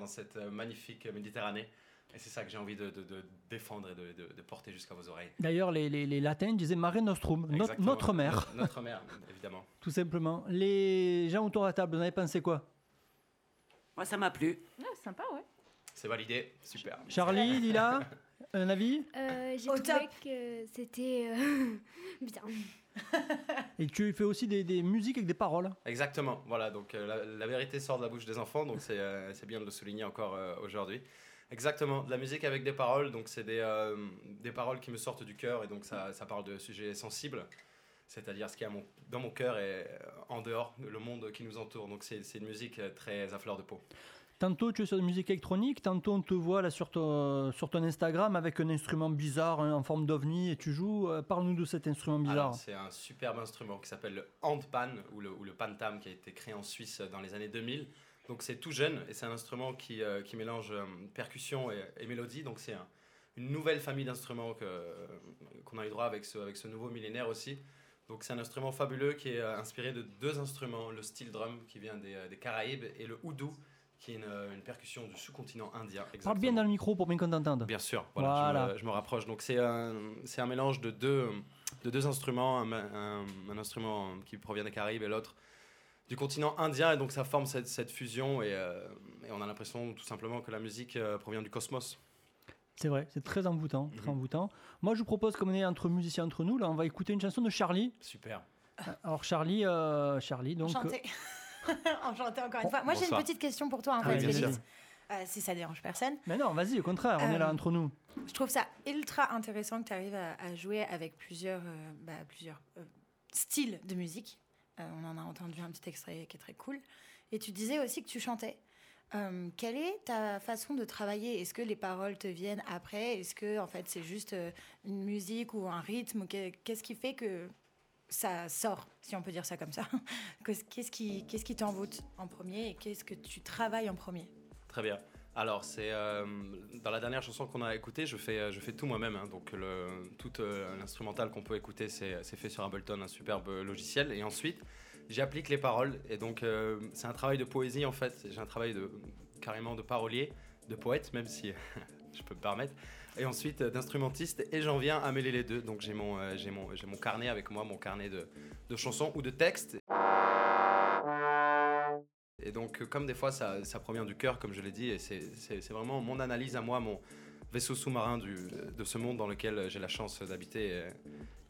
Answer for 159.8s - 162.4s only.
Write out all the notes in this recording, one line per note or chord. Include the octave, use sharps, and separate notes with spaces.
G2 A#2 D#3 F#3 G3
D3